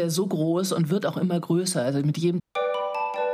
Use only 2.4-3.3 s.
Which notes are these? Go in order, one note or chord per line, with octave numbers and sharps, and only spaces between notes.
B4 D5 G5 D6
B5
A5
B4 D5 G5 A5